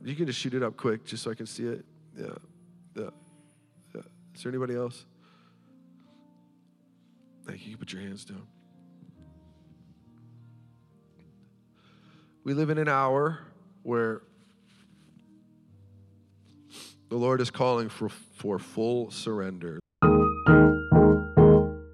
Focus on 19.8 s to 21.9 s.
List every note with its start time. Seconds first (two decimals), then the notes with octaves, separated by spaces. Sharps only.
20.02 D#2 D#3 G#3 D#6
20.46 D#2 D#3 G#3 F6
20.92 D#2 D#3 G#3
21.37 D#2 D#3 G#3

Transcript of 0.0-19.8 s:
You can just shoot it up quick just so I can see it. Yeah. Yeah. Yeah. Is there anybody else? Thank you. You put your hands down. We live in an hour where the Lord is calling for, for full surrender.